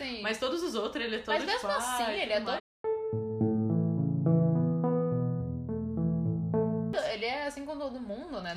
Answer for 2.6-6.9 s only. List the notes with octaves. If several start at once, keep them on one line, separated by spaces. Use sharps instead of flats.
A4
A2
A2
E3
C#3
E3
B3
B3
B2
E2
A3
E3
A2
A3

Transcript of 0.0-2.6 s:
sim. Mas todos os outros, ele é todo Mas mesmo tipo, assim, ai, ele é todo.